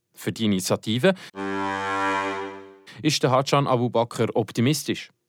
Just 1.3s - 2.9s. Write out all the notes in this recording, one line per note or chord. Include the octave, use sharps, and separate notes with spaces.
G2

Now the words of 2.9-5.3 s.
ist der Abu Bakr optimistisch.